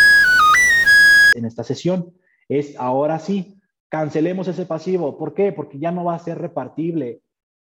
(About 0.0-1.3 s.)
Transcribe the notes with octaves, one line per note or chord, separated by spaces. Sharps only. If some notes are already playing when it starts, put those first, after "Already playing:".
Already playing: G#6
F#6
D#6
B6
A#6
G#6